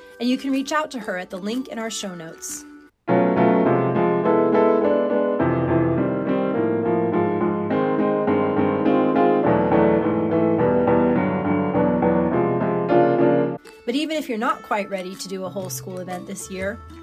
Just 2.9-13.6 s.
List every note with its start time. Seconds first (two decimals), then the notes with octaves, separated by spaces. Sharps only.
3.08 B2 F#3 A3 C#4 F4
3.36 B2 F#3 A3 C#4 F4
3.66 C3 F3 G#3
3.95 C3 F3 G#3
4.24 G#3 B3 E4 A4
4.52 G#3 B3 E4 A4
4.81 G#3 B3 D4
5.10 G#3 B3 D4
5.39 F2 C3 E3
5.68 F2 C3 E3
5.96 D#3 G3 C4
6.25 D#3 G3 C4
6.54 A2 F3 A#3
6.83 A2 F3 A#3
7.12 G#2 F3 G#3
7.40 G#2 F3 G#3
7.70 D#3 G#3 C4 D#4
7.98 D#3 G#3 C4 D#4
8.27 G2 D#3 G#3 C4
8.56 G2 D#3 G#3 C4
8.85 D#3 G#3 C4 F4 G#4
9.14 D#3 G#3 C4 F4 G#4
9.43 E2 B2 F#3 A3 D4
9.71 E2 B2 F#3 A3 D4
10.01 G#2 E3 A3
10.29 G#2 E3 A3
10.58 E2 B2 G3 B3
10.87 E2 B2 G3 B3
11.15 G2 D3 F#3
11.44 G2 D3 F#3
11.74 E2 B2 F#3 B3 D4
12.02 E2 B2 F#3 B3 D4
12.31 C3 F3 G#3
12.60 C3 F3 G#3
12.89 C#3 F3 A#3 D4 F4
13.18 C#3 F3 A#3 D4 F4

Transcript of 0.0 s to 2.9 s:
and you can reach out to her at the link in our show notes.